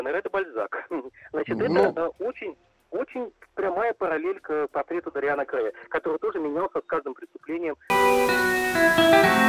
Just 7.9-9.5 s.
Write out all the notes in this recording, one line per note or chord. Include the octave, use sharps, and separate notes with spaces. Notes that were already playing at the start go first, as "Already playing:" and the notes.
Already playing: F#3 B3 G4 B4
F#4
E4
E4
G4
F#3 A3 C4 F#4